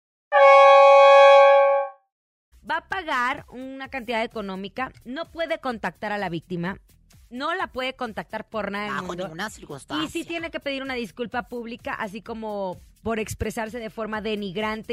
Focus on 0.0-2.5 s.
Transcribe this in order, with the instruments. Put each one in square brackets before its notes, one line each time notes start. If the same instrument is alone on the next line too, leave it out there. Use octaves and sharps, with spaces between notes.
[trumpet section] C#5 G5 G#5